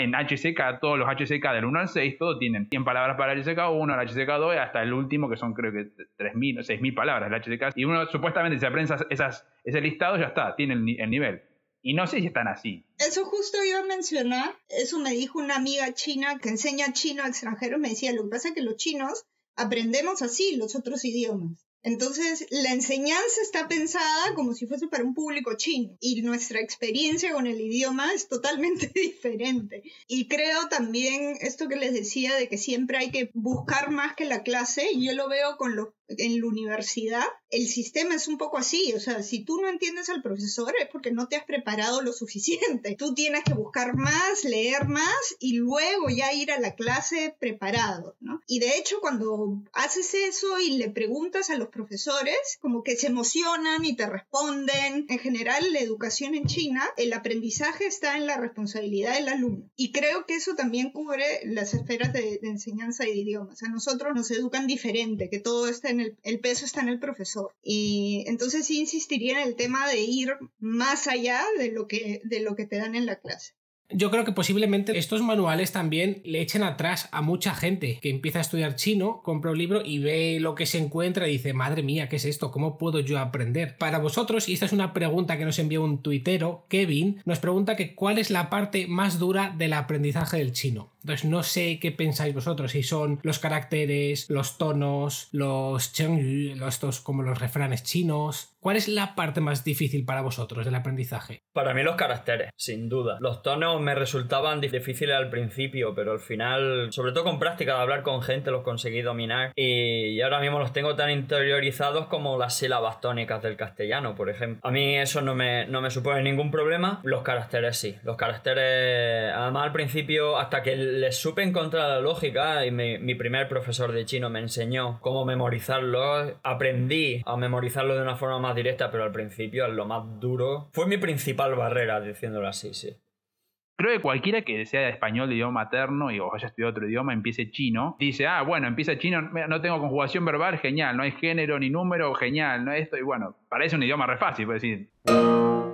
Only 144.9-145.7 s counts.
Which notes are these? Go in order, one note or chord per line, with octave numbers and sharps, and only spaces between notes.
A#2 F3 A#3 D#5